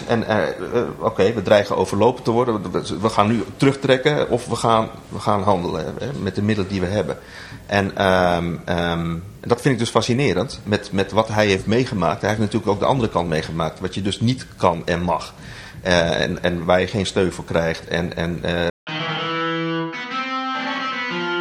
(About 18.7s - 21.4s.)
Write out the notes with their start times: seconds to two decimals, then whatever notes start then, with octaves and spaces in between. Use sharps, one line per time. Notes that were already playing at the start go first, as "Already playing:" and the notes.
18.89 D#3
19.00 E3
19.09 D#3
19.18 E3
19.94 B3
20.11 C4
20.55 D4
20.67 C#4
20.80 C4
20.93 B3
21.10 F3